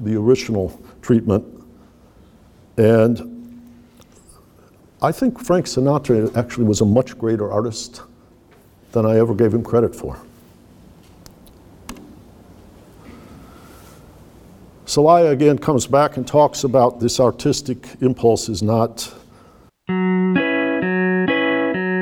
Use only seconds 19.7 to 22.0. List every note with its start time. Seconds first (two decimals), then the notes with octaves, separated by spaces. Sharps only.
19.89 F#3
20.36 C#4 E4 B4
20.82 F#3
21.28 C#4 E4 B4
21.74 F#3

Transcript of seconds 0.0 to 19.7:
the original treatment. And I think Frank Sinatra actually was a much greater artist than I ever gave him credit for. Celaya again comes back and talks about this artistic impulse is not